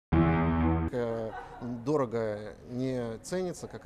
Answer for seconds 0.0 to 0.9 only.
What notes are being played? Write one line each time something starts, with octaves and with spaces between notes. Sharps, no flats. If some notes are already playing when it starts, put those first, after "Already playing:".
E2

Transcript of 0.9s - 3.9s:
э, дорого не ценится, как